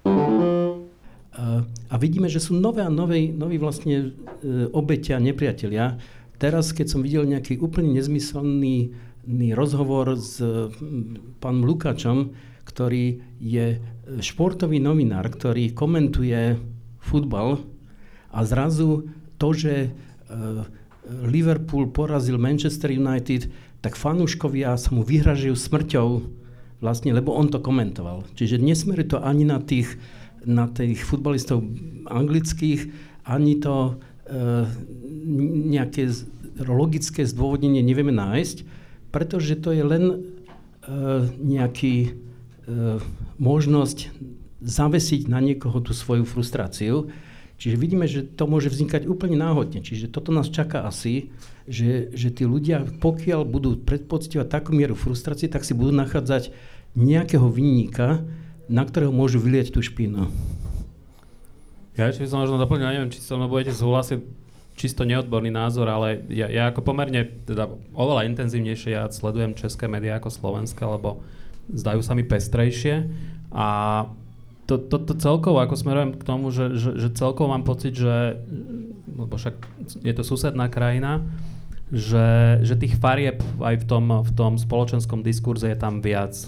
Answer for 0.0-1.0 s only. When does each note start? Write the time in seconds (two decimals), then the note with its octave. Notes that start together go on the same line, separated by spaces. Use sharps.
0.05 G2
0.16 D3
0.27 A2
0.38 F3